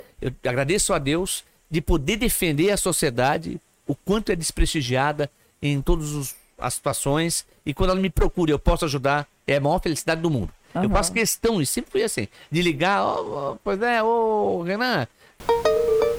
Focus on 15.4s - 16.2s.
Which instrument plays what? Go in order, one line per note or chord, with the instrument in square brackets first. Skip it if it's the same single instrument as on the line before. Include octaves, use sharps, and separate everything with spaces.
[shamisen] A#4
[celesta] A4 [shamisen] D#5
[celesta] A#4
A4
[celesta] A#4 [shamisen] D5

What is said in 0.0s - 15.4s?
eu agradeço a Deus de poder defender a sociedade, o quanto é desprestigiada em todas as situações, e quando ela me procura, eu posso ajudar, é a maior felicidade do mundo. Eu Aham. faço questão, e sempre fui assim, de ligar, ó, ó, pois é, ô Renan, o